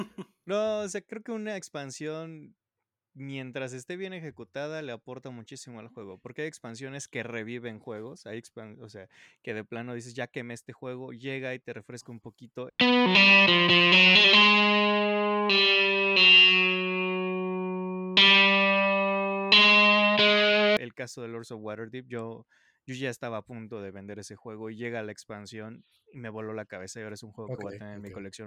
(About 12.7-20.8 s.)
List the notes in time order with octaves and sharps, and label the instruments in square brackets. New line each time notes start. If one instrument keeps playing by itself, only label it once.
[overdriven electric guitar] B3
F#3
G3
F3
F3
F#3
G#3
G3
G#3
G3
F#3
G3
G#3
G#3